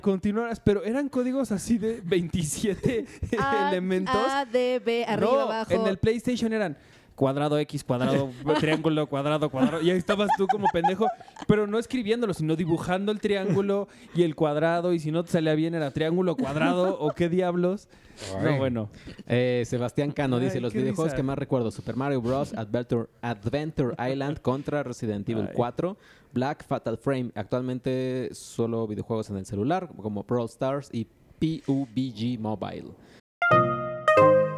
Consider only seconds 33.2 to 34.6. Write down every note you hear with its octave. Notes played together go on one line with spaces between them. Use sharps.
F5
C2 A#2 F3 D#5
D#5
G#2 D#3 C5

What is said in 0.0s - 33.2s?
continuaras, pero eran códigos así de 27 A, elementos. A, D, B, arriba, no, abajo. en el PlayStation eran cuadrado X, cuadrado, triángulo, cuadrado, cuadrado. Y ahí estabas tú como pendejo, pero no escribiéndolo, sino dibujando el triángulo y el cuadrado. Y si no te salía bien era triángulo, cuadrado o qué diablos. No, bueno. Eh, Sebastián Cano dice, Ay, los videojuegos risa. que más recuerdo, Super Mario Bros. Adventure, Adventure Island contra Resident Evil Ay. 4, Black Fatal Frame, actualmente solo videojuegos en el celular, como Brawl Stars y PUBG Mobile.